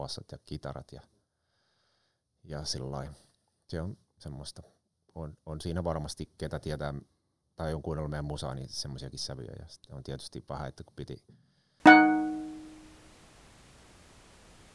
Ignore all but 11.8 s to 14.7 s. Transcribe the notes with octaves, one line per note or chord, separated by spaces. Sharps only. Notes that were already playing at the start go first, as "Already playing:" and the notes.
D#4 F#5